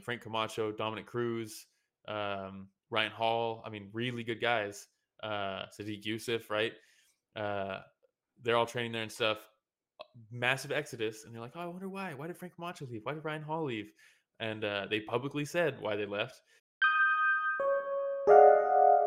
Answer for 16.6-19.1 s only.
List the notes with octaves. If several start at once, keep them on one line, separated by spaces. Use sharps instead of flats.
D#6 G6
C#5
G#4 D5 D#5 F5 F#5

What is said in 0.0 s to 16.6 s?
Frank Camacho, Dominic Cruz, um, Ryan Hall. I mean, really good guys. Uh, Sodiq Yusuff, right? Uh, they're all training there and stuff. Massive exodus, and they're like, "Oh, I wonder why. Why did Frank Camacho leave? Why did Ryan Hall leave?" And uh, they publicly said why they left,